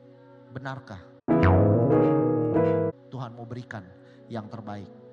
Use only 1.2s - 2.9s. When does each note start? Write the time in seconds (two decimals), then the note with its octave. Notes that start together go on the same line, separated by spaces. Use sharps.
1.28 C#3 E3 B3 E4
1.43 F#2
1.59 G#2
1.75 A#2
1.85 C#3
1.90 B2 D#3 A#3 D#4 G#4 C#5
2.06 C#3
2.21 B2
2.36 A#2
2.52 G#2 E3 A#3 E4 B4